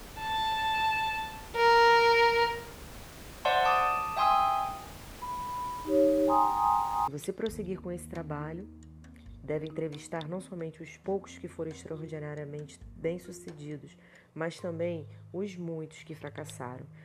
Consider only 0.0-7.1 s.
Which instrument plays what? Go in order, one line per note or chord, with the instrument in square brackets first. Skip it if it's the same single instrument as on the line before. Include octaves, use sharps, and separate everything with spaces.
[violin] A5
A#4
[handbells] C5 D5 E5 F#5 A5 C6
A5 D6 D#6
E5 G5 G#5 C6 D#6 E6
[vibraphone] B5
D#4 G4 C#5
G5 G#5 A#5 C6 D#6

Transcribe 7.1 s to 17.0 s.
você prosseguir com esse trabalho, deve entrevistar não somente os poucos que foram extraordinariamente bem-sucedidos, mas também os muitos que fracassaram.